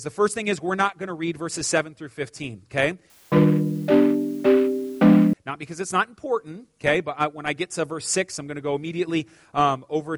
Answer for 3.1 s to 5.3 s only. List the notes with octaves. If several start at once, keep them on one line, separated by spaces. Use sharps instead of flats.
D#3 G3 D4 F4 B4
B3 D4 G4 D5
C4 G4 D5
F3 G#3 B3 D4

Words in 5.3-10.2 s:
Not because it's not important, okay? But I, when I get to verse 6, I'm going to go immediately um, over